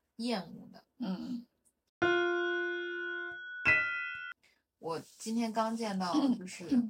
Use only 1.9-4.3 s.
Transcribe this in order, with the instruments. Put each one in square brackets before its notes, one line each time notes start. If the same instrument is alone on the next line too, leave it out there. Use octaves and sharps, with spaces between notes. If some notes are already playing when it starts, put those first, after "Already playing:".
[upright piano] F4 [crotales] F#6
[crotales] F6 [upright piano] B6 D#7 E7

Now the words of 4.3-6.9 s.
我今天刚见到 就是